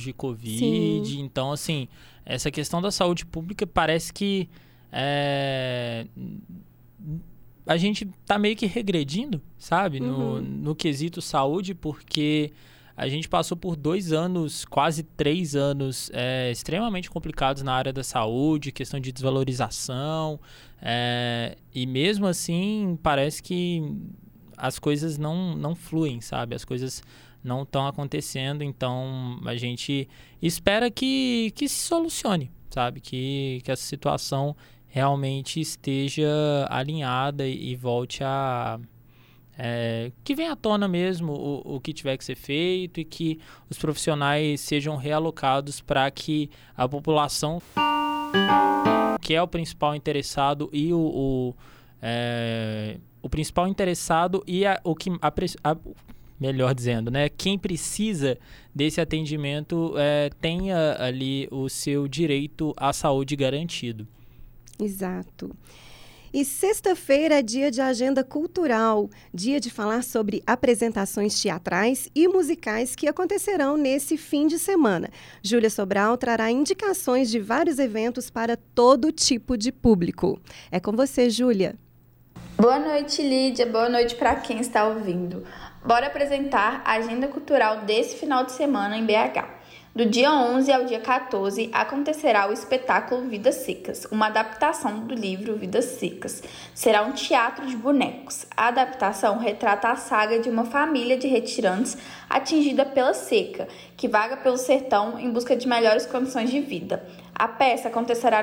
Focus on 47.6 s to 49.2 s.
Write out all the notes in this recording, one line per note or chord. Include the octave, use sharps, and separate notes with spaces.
D4 A#5 F7
G3 G#6 F#7
C#4 D4 C5 G#5 A#5 D6
A3 C4 D#4